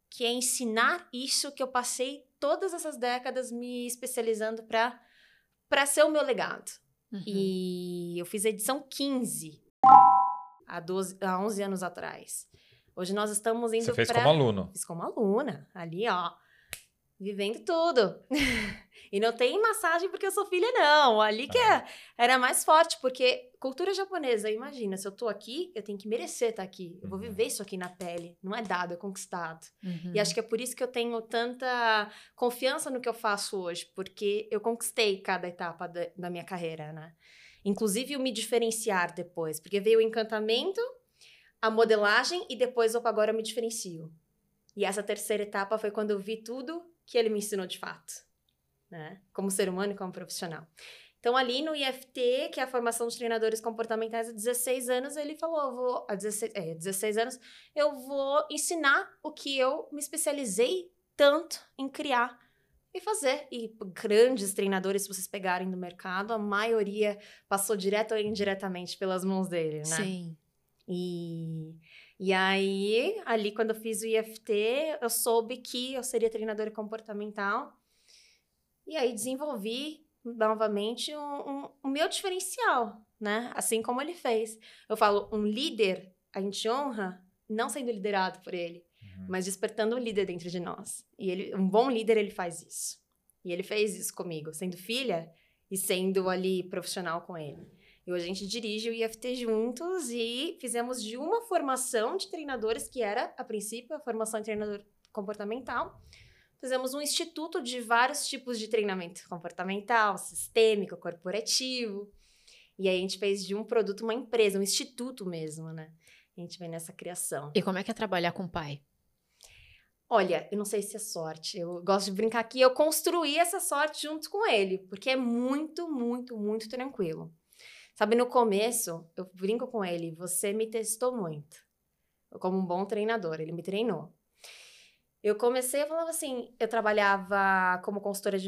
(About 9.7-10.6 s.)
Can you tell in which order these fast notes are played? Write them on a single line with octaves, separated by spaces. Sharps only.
G5 C6 E6 G#5 B5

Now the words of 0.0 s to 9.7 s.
que é ensinar isso que eu passei todas essas décadas me especializando para para ser o meu legado. Uhum. E eu fiz a edição 15